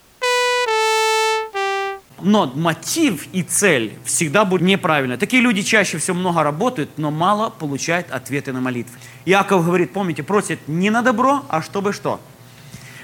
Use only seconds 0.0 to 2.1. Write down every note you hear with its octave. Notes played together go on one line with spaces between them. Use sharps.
B4
A4
G4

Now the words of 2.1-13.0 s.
Но мотив и цель всегда будут неправильны. Такие люди чаще всего много работают, но мало получают ответы на молитвы. Иаков говорит, помните, просит не на добро, а чтобы что?